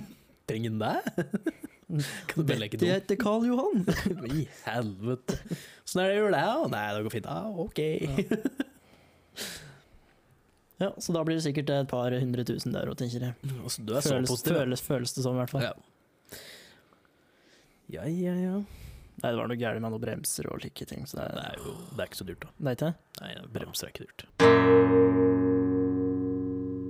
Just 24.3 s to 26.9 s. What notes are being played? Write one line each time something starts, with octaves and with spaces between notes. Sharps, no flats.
F#2 A#2 E5